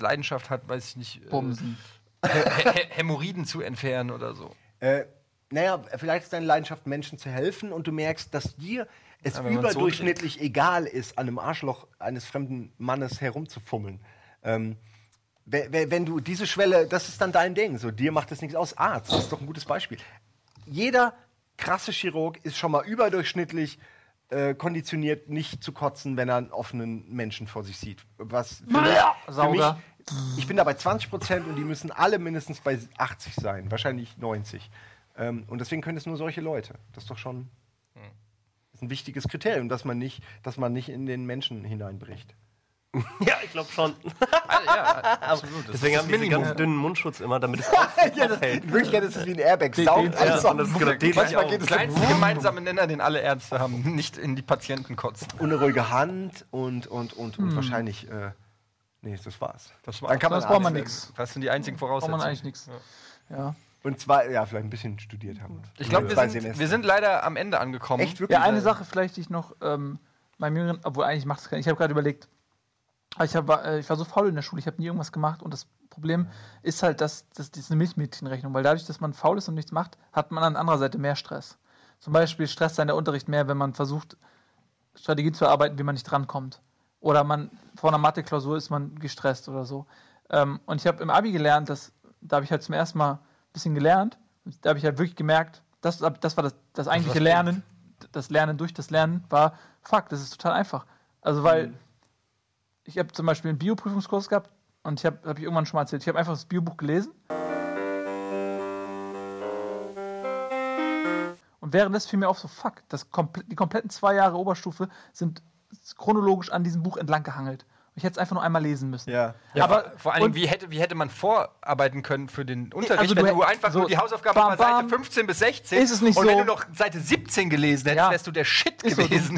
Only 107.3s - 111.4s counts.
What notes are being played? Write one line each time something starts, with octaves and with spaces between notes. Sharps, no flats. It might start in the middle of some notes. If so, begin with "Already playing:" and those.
Already playing: F2 D#3
D4
G2
G2
G3
G2
G3
G2
G#2
G3
G3
C4
C4
D#4
F3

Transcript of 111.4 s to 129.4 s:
und währenddessen fiel mir auf so, fuck, das komple die kompletten zwei Jahre Oberstufe sind chronologisch an diesem Buch entlang gehangelt. Ich hätte es einfach nur einmal lesen müssen. Ja. Ja, aber vor, vor allen Dingen, wie hätte, wie hätte man vorarbeiten können für den Unterricht, also wenn du du hätt- einfach so nur die Hausaufgabe bam, bei Seite bam. 15 bis 16 Ist es nicht und so? wenn du noch Seite 17 gelesen hättest, Ja. wärst du der Shit Ist so, gewesen.